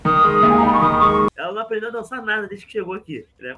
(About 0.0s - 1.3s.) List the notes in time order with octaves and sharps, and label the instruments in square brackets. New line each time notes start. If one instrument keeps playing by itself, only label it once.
[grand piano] D#3 [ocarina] D#6
[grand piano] G#3
D#2
[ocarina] G#5
A#5
[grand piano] D#4 [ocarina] B5
[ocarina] C#6
[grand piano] D#3 [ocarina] D#6
[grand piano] G#3 [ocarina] C#6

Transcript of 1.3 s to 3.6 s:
Ela não aprendeu a dançar nada desde que chegou aqui, né?